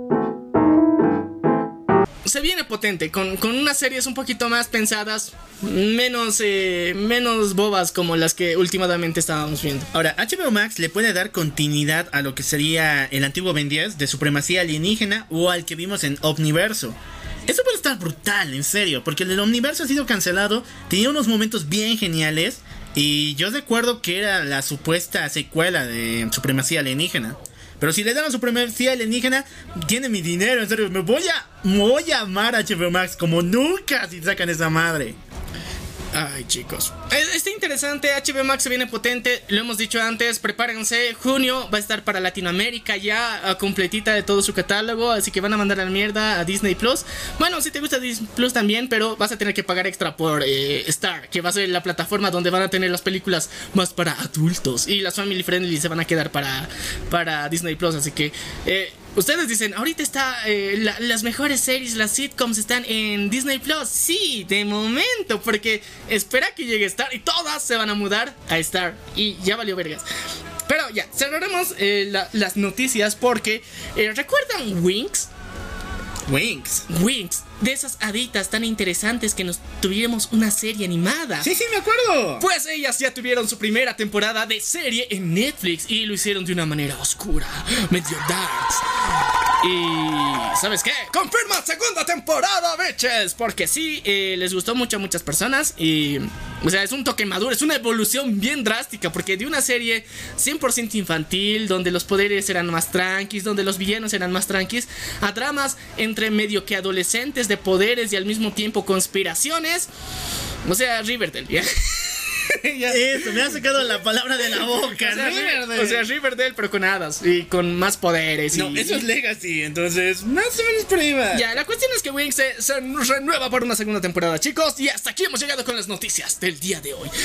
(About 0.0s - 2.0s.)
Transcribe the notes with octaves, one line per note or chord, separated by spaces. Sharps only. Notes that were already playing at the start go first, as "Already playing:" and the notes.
Already playing: B3
E3 A3 C4 F#4
E2 B2 A3 D#4
D#4
E4
G2 E3 A3
E3 A3 C4
A2 F#3 G4